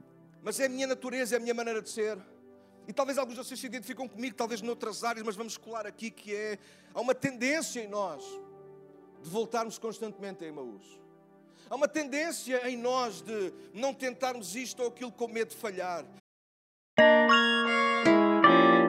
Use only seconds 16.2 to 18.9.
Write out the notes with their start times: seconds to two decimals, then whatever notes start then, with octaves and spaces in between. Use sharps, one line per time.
16.98 A#3 D4 D#5 A#5
17.29 C#6 F6 G#6 F7
17.67 C#5 F5
18.05 G#3 E4
18.44 F3 A#3 C#4 G4 D5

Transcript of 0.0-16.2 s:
Mas é a minha natureza, é a minha maneira de ser. E talvez alguns de vocês se identificam comigo, talvez noutras áreas, mas vamos colar aqui que é há uma tendência em nós de voltarmos constantemente a Emaús. Há uma tendência em nós de não tentarmos isto ou aquilo com medo de falhar.